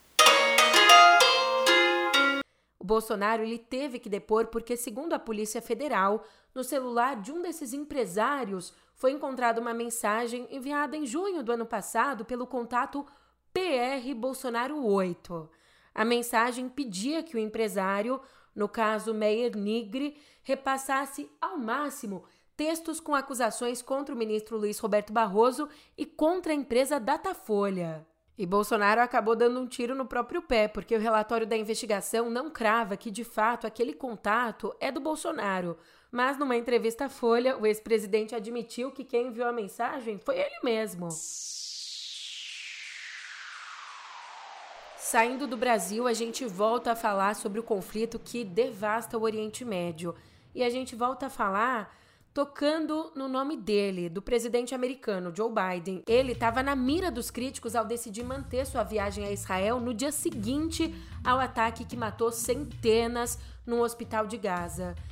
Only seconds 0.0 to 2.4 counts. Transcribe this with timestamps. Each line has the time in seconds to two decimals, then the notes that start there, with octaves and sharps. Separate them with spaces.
0.19 D#5
0.26 A#3 C#5
0.58 D#5
0.74 F4 G#4
0.89 F5
1.20 A#3 C5
1.67 F4 G#4
2.14 C#4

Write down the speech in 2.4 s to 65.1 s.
O Bolsonaro ele teve que depor porque, segundo a Polícia Federal, no celular de um desses empresários foi encontrada uma mensagem enviada em junho do ano passado pelo contato PR Bolsonaro 8. A mensagem pedia que o empresário, no caso Meyer Nigre, repassasse ao máximo textos com acusações contra o ministro Luiz Roberto Barroso e contra a empresa Datafolha. E Bolsonaro acabou dando um tiro no próprio pé, porque o relatório da investigação não crava que de fato aquele contato é do Bolsonaro. Mas numa entrevista à Folha, o ex-presidente admitiu que quem enviou a mensagem foi ele mesmo. Saindo do Brasil, a gente volta a falar sobre o conflito que devasta o Oriente Médio. E a gente volta a falar tocando no nome dele, do presidente americano Joe Biden. Ele estava na mira dos críticos ao decidir manter sua viagem a Israel no dia seguinte ao ataque que matou centenas no hospital de Gaza.